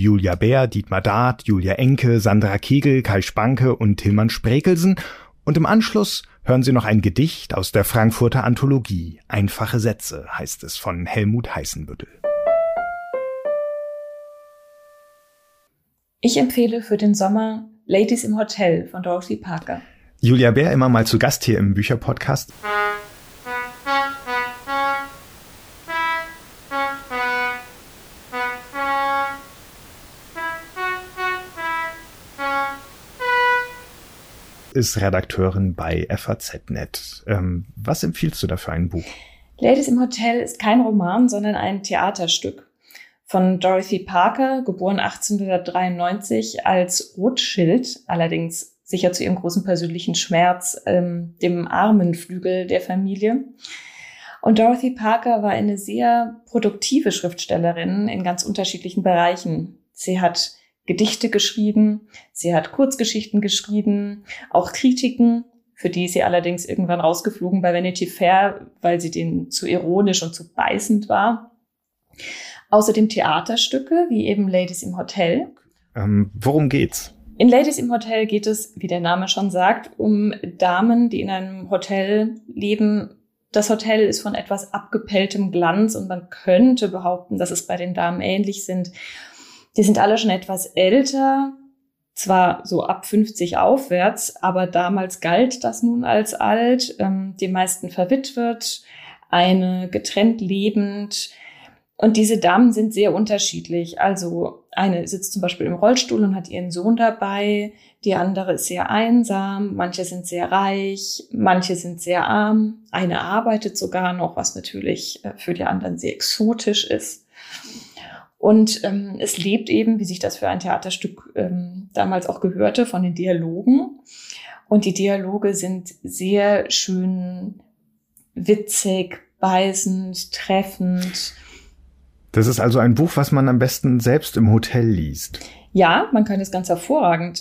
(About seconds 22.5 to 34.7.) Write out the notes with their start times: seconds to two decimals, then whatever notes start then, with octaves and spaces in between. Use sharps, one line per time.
22.63 G#3
23.46 B3
23.86 C#4
24.27 B3
24.67 C#4
25.89 E4
26.71 C#4
27.11 B3
28.33 B3
28.74 C#4
30.36 E4
30.76 F#4
31.17 F#4
31.57 E4
32.39 C#4
33.20 B4